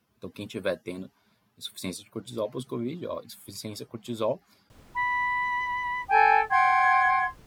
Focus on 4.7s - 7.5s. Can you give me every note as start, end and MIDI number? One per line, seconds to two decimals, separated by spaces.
4.94 6.00 83
6.09 6.40 69
6.09 6.40 79
6.09 6.40 80
6.50 7.23 78
6.50 7.23 79
6.50 7.23 84
6.50 7.23 92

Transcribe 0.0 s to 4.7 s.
Então, quem tiver tendo insuficiência de cortisol pós-Covid, ó, insuficiência de cortisol,